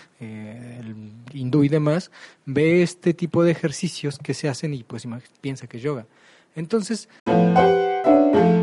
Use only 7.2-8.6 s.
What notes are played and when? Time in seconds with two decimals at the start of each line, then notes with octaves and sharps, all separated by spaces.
7.26 A2 F3 B3
7.56 G4 B4 C5 F#5
8.04 C#4 D4 F#4 B4 E5
8.33 G#2 F3 G#3 A3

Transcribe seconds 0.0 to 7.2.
eh, el hindú y demás ve este tipo de ejercicios que se hacen y pues piensa que es yoga. Entonces